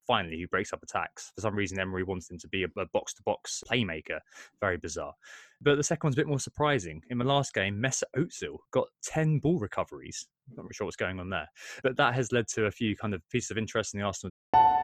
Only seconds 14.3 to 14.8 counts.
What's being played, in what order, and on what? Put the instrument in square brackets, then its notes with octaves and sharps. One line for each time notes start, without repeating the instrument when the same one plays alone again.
[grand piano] F#5 A5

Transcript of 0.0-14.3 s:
finally who breaks up attacks. For some reason, Emery wants him to be a box to box playmaker. Very bizarre. But the second one's a bit more surprising. In the last game, Mesut Ozil got 10 ball recoveries not really sure what's going on there. But that has led to a few kind of pieces of interest in the Arsenal